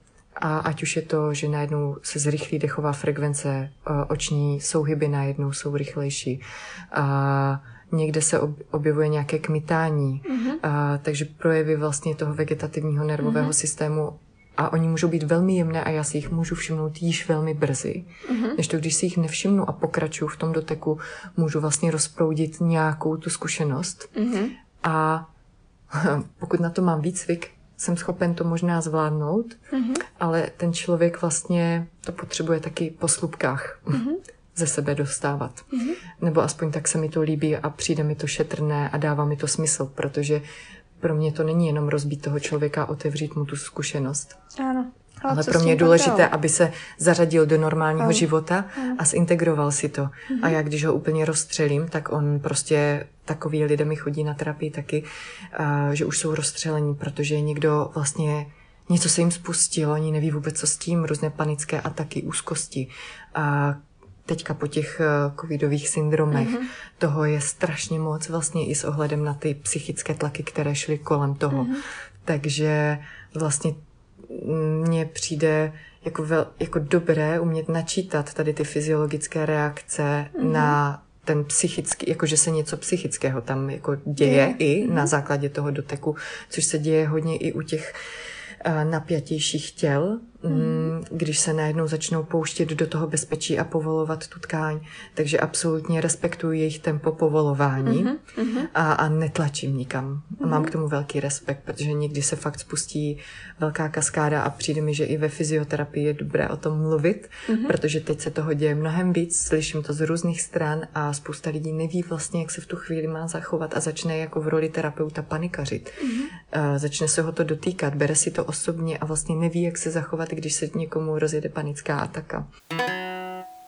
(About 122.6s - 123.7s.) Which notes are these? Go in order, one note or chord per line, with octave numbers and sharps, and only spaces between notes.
E3
B3
F#3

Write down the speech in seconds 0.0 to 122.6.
A ať už je to, že najednou se zrychlí dechová frekvence, oční souhyby najednou jsou rychlejší. A někde se objevuje nějaké kmitání, mm-hmm. a, takže projevy vlastně toho vegetativního nervového mm-hmm. systému a oni můžou být velmi jemné a já si jich můžu všimnout již velmi brzy. Mm-hmm. Než to, když si jich nevšimnu a pokračuju v tom doteku, můžu vlastně rozproudit nějakou tu zkušenost. Mm-hmm. A pokud na to mám výcvik, jsem schopen to možná zvládnout, mm-hmm. ale ten člověk vlastně to potřebuje taky po slupkách. Mm-hmm ze sebe dostávat. Mm-hmm. Nebo aspoň tak se mi to líbí a přijde mi to šetrné a dává mi to smysl, protože pro mě to není jenom rozbít toho člověka, otevřít mu tu zkušenost. Ano. Ale, ale pro mě je důležité, dál? aby se zařadil do normálního ano. života ano. a zintegroval si to. Mm-hmm. A já když ho úplně rozstřelím, tak on prostě, takový lidé mi chodí na terapii taky, uh, že už jsou rozstřelení, protože někdo vlastně něco se jim spustilo, oni neví vůbec, co s tím, různé panické ataky, úzkosti. A teďka po těch eh, covidových syndromech. Mm-hmm. Toho je strašně moc vlastně i s ohledem na ty psychické tlaky, které šly kolem toho. Mm-hmm. Takže vlastně mně přijde jako, vel, jako dobré umět načítat tady ty fyziologické reakce mm-hmm. na ten psychický, jako že se něco psychického tam jako děje je. i mm-hmm. na základě toho doteku, což se děje hodně i u těch uh, napjatějších těl, mm. když se najednou začnou pouštět do toho bezpečí a povolovat tu tkáň. Takže absolutně respektuji jejich tempo povolování mm-hmm. a, a netlačím nikam. Mm-hmm. A mám k tomu velký respekt, protože někdy se fakt spustí velká kaskáda a přijde mi, že i ve fyzioterapii je dobré o tom mluvit, mm-hmm. protože teď se toho děje mnohem víc, slyším to z různých stran a spousta lidí neví vlastně, jak se v tu chvíli má zachovat a začne jako v roli terapeuta panikařit. Mm-hmm. Uh, začne se ho to dotýkat, bere si to osobně a vlastně neví, jak se zachovat, když se někomu rozjede panická ataka.